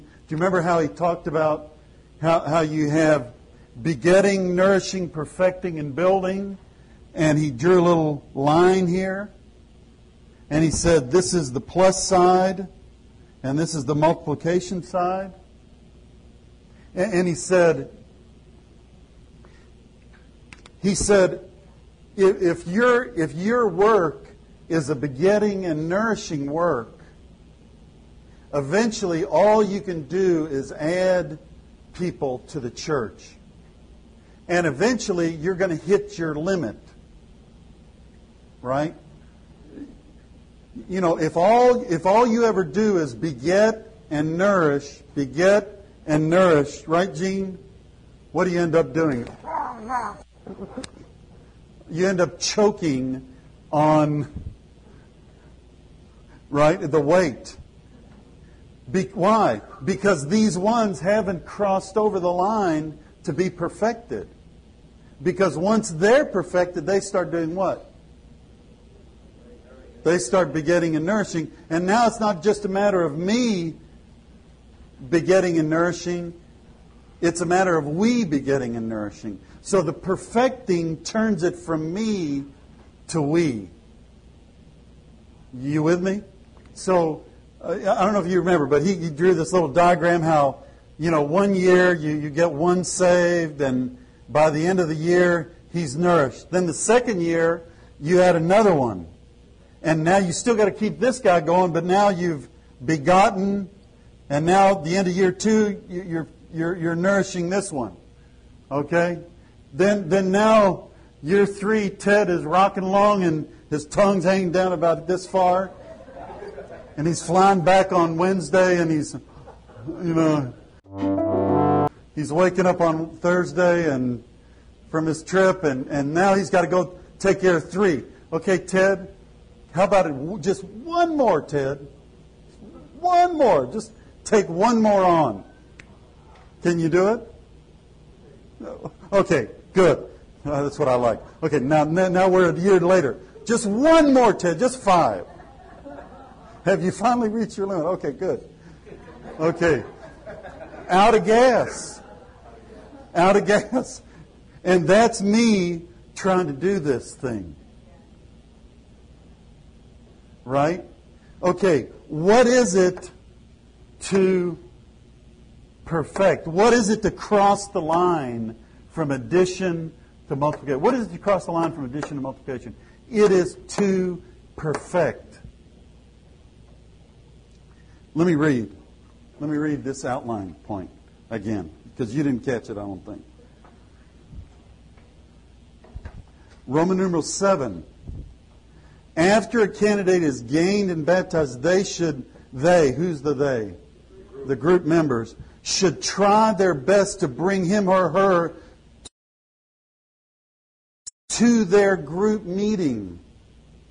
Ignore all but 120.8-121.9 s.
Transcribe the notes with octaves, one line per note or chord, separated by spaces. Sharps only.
G2
D4
G2 E4
F#4
D3 F#4